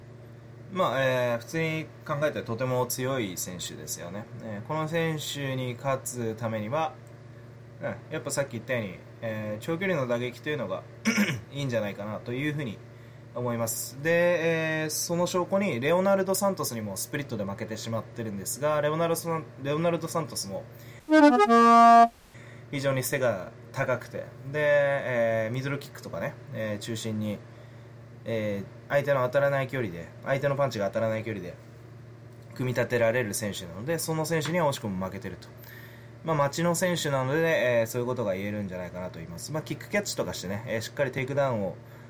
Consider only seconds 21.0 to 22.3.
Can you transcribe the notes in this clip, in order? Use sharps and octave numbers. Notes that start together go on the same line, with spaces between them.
D#4
D4
B3
G#4
A#3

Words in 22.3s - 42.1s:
非常に背が高くてで、えー、ミドルキックとかね、え、中心に、え、相手の当たらない距離で相手のパンチが当たらない距離で組み立てられる選手なのでその選手には惜しくも負けてると、まあ、待ちの選手なので、えー、そういうことが言えるんじゃないかなと言います、まあ、キックキャッチとかしてね、えー、しっかりテイクダウンを、